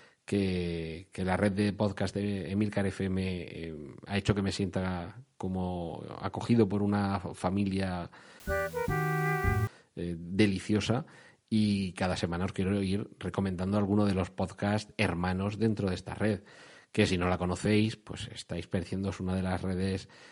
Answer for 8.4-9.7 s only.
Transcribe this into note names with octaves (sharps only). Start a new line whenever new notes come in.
E2 G4 D5 F#6
A#4 B4
D#3 F#4 G4
F#2 A2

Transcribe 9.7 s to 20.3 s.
eh, deliciosa y cada semana os quiero ir recomendando alguno de los podcasts hermanos dentro de esta red, que si no la conocéis, pues estáis perdiendo una de las redes